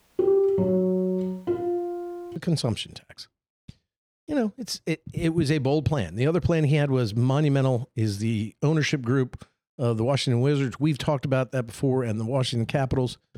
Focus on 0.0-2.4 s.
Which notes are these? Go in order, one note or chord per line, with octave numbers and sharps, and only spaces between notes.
G4
F#3
F4